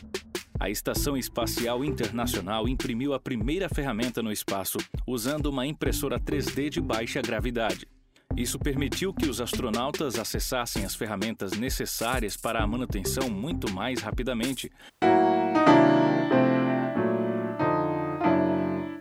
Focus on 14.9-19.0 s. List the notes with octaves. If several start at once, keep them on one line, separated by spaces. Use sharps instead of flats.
A2 F#3 A#3 E4 F#4
D#4
C3 D#3 F#3 A#3 D4 E4
C3 F3 A3 C4
A#2 F#3 A3
F2 D3 F3 D#4
F4
F#2 C#3 F#3 A#3 D4 E4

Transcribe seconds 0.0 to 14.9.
A Estação Espacial Internacional imprimiu a primeira ferramenta no espaço, usando uma impressora 3D de baixa gravidade. Isso permitiu que os astronautas acessassem as ferramentas necessárias para a manutenção muito mais rapidamente,